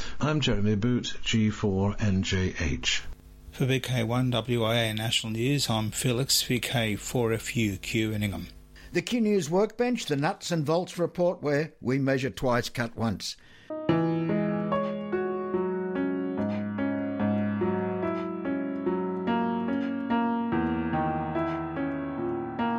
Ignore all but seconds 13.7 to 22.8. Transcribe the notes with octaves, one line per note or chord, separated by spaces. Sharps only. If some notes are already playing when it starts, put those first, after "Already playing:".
Already playing: D#4
E3
G#3
C#5
F#4
F#3
C#4
G#2
C#4
G#2
F#3
E4
C#4
F#3
A#3
C#4
A#3
E2
D#3
E4
C#4
A#2
A#3